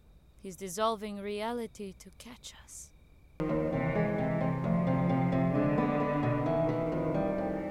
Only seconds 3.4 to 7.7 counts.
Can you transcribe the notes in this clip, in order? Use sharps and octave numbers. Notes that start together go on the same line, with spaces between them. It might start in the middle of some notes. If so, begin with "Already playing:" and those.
Already playing: D#3 F3
D#2
C3 E3
G#3
C3 E3
C3
D2 F3
C3
C3
C3
D3 G#3
B3
B3
B2
D#3 E3
E3
F2
G3
F2 E3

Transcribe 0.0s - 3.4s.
He's dissolving reality to catch us.